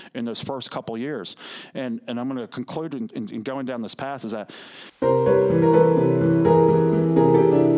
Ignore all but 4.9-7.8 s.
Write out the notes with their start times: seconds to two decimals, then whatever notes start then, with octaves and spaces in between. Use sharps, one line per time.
5.02 C3 A#4 C5
5.26 G3 B4 C#5
5.50 E3
5.62 A#4
5.73 E3 A4 B4
5.97 C3
6.21 E3
6.45 E3 G#4 A#4
6.68 E3
6.93 E3
7.16 C3 G#4 A#4
7.34 G4 A4
7.40 C3
7.52 D4 E4